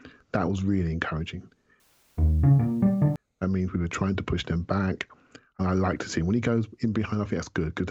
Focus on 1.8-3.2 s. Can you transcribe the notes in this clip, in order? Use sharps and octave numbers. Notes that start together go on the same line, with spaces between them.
D#2
C#3
A#2
G3
D3